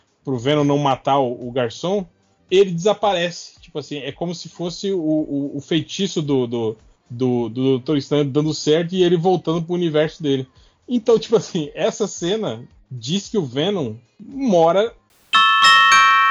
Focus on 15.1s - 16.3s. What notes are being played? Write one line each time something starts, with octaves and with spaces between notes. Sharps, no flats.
C#6 E6 A6 E7 G7
C#6 E6 A#6 E7 G7
C#6 E6 G6 D7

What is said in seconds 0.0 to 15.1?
pro Venom não matar o, o garçom, ele desaparece. Tipo assim, é como se fosse o, o, o feitiço do, do, do, do Dr. Stan dando certo e ele voltando pro universo dele. Então, tipo assim, essa cena diz que o Venom mora